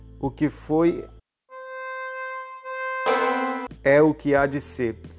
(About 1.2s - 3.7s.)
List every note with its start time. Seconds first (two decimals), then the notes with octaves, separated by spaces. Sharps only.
1.51 C5
2.64 C5
3.06 B3 C4 B4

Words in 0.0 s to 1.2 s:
o que foi